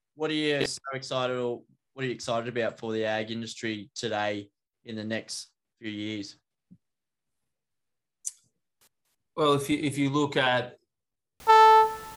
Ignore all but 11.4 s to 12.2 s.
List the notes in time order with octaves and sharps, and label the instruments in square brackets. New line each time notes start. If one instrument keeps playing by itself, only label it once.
[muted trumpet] A4